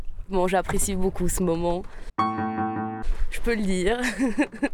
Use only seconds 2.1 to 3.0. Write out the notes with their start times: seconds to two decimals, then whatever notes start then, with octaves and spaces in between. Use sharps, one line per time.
2.18 A2 C#6
2.38 A2
2.58 A2
2.76 A2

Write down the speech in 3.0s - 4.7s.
je peux le dire.